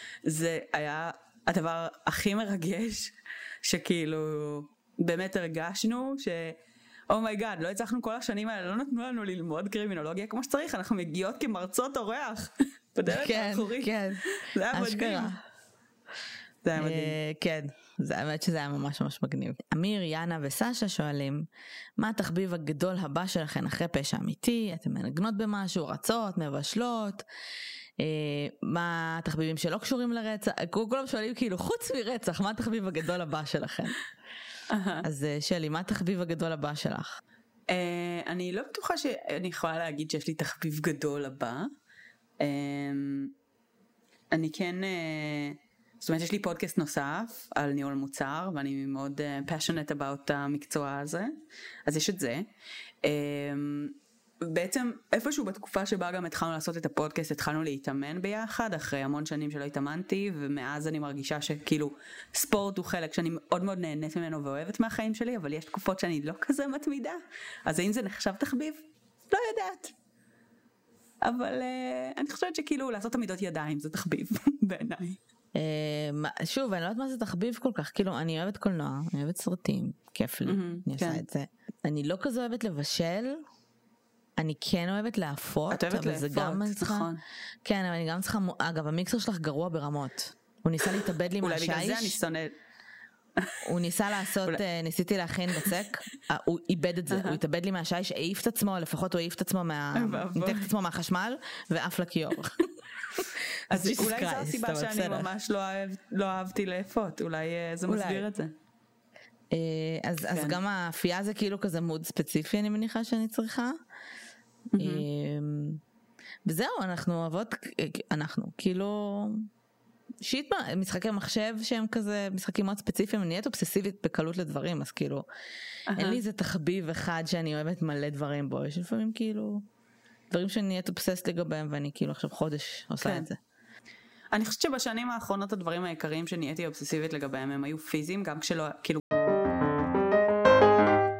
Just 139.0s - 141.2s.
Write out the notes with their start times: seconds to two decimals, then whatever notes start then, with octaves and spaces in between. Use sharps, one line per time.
139.11 D3 D#5
139.27 G3
139.45 F2
139.61 D3
139.78 F2
139.94 G3
140.12 G#3 D#5
140.28 G#3
140.45 G#1 C5
140.61 G#3 G#4
140.78 G#2
140.87 G4